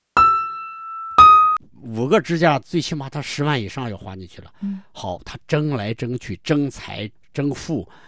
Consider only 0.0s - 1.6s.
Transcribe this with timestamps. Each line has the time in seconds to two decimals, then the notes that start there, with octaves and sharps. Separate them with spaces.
0.17 E6
1.18 D#6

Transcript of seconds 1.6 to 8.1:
五个支架最起码他十万以上要花进去了。嗯。好，他争来争去，争财、争富、